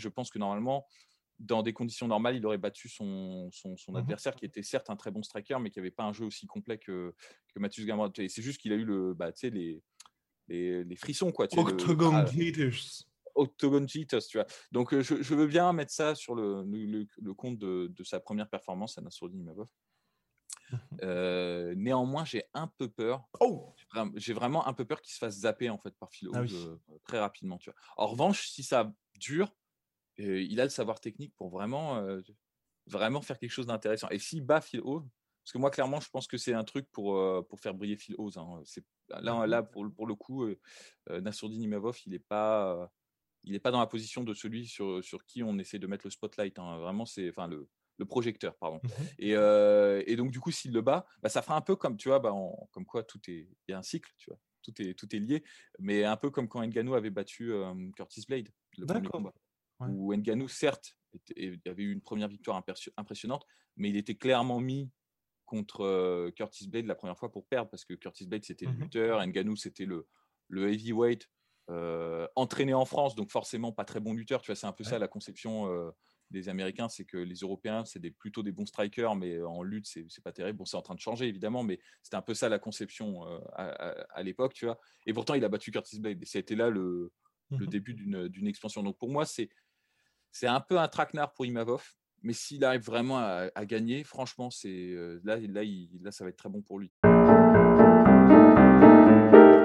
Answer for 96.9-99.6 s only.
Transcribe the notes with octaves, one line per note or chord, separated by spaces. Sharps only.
A#1
A#2 A3
A#1
A#2 A3
C2
A#2 A3 D#4
C2
A#2 A3 D#4
A2
A3 D#4 G4 A#4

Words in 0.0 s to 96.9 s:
Je pense que normalement, dans des conditions normales, il aurait battu son, son, mmh adversaire, qui était certes un très bon striker, mais qui n'avait pas un jeu aussi complet que, que Gamrot. Et c'est juste qu'il a eu le, bah, les, les, les, frissons. Quoi, Octagon Jitters, tu vois. Donc, euh, je, je, veux bien mettre ça sur le, le, le compte de, de, sa première performance à Nassourdine Mavov. Mmh euh, néanmoins, j'ai un peu peur. Oh j'ai vraiment un peu peur qu'il se fasse zapper en fait par Philo ah euh, très rapidement. Tu vois. En revanche, si ça dure, il a le savoir technique pour vraiment, euh, vraiment faire quelque chose d'intéressant. Et s'il bat Phil Hose, parce que moi, clairement, je pense que c'est un truc pour, euh, pour faire briller Phil Hose. Hein. Là, mmh là pour, pour le coup, euh, euh Nassourdine Imavov, il n'est pas, il est pas dans la position de celui sur, sur qui on essaie de mettre le spotlight. Hein. Vraiment, c'est enfin, le, le projecteur, pardon. Mmh et, et, donc, du coup, s'il le bat, bah, ça fera un peu comme, tu vois, bah, comme quoi tout est, il y a un cycle, tu vois. Tout est, tout est lié, mais un peu comme quand Ngannou avait battu Curtis Blade, le combat où Nganou, certes, avait eu une première victoire impressionnante, mais il était clairement mis contre euh, Curtis Blade la première fois pour perdre, parce que Curtis Blade, c'était le mhm. lutteur, Nganou, c'était le, le heavyweight euh, entraîné en France, donc forcément pas très bon lutteur. Tu vois, c'est un peu ça la conception euh, des Américains, c'est que les Européens, c'est des, plutôt des bons strikers, mais en lutte, c'est, pas terrible. Bon, c'est en train de changer, évidemment, mais c'était un peu ça la conception à, à l'époque, tu vois. Et pourtant, il a battu Curtis Blade, et ça a été là le, le mhm. début d'une, d'une expansion. Donc pour moi, c'est c'est un peu un traquenard pour Imavov, mais s'il arrive vraiment à, gagner, franchement, c'est euh, là, là, là, ça va être très bon pour lui.